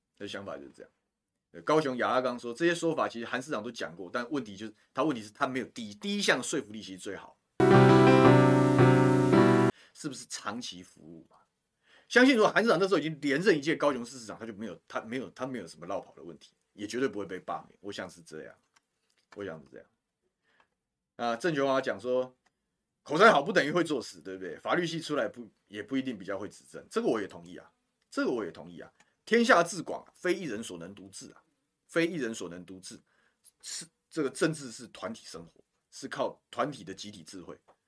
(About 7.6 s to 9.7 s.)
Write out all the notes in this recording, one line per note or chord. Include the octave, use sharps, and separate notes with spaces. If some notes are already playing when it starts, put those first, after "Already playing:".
Already playing: C3 G3 E4 F#4
C3 G3 G4
E4
C4
C3 F#3 D4
C3 F#3
B2 G3 E4